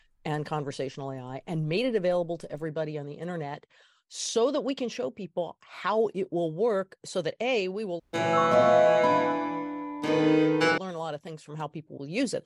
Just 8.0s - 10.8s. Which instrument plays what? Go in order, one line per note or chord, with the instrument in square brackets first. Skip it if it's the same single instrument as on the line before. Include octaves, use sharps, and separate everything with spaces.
[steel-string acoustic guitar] D2 C3 F#3 [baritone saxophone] E3
[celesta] C#6 E6
[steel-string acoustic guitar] F3 A3 B3 [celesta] D#5 F5
[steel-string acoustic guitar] D4 [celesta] B5
[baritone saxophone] D#3 [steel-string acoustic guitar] D#4 A4 B4
[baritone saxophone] E3 [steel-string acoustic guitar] F#3 C4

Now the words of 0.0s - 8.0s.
and conversational AI and made it available to everybody on the internet so that we can show people how it will work so that a we will